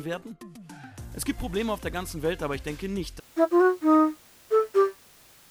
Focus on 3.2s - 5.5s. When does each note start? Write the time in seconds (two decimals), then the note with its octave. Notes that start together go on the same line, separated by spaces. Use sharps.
3.36 E4
3.51 F4
3.60 F#4
3.82 D#4
4.51 A4
4.74 G4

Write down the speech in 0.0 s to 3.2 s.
werden? Es gibt Probleme auf der ganzen Welt, aber ich denke nicht,